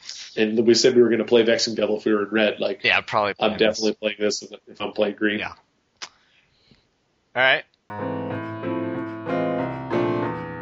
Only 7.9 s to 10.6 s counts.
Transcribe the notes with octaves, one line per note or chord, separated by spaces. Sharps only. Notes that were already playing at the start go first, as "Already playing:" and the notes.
Already playing: G#2
E3 A3 C4
A2
F3 A3 C4 E4
A2
E3 G#3 C4 F4
C2
A#2 F3 A3 D4
E2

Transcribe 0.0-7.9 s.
and we said we were going to play Vexing Devil if we were in red. Like Yeah, probably. I'm this. definitely playing this if, if I'm playing green. Yeah. All right,